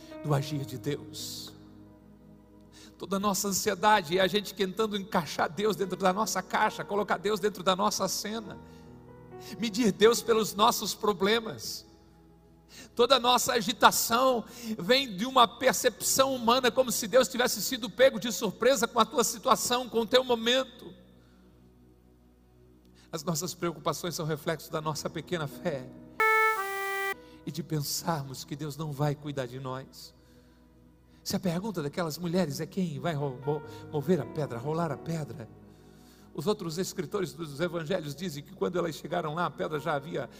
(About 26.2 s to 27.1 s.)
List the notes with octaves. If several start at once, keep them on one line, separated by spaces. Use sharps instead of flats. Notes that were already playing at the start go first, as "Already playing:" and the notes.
Already playing: A4
G4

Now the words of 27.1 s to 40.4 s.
e de pensarmos que Deus não vai cuidar de nós. Se a pergunta daquelas mulheres é quem vai mover a pedra, rolar a pedra, os outros escritores dos evangelhos dizem que quando elas chegaram lá, a pedra já havia